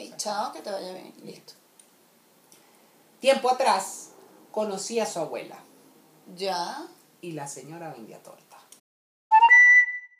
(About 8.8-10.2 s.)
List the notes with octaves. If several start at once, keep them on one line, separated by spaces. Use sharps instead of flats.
A5
A#5
B6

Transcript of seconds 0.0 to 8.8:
Chao, que te vaya bien. Listo. Tiempo atrás, conocí a su abuela Ya. y la señora vendía torta.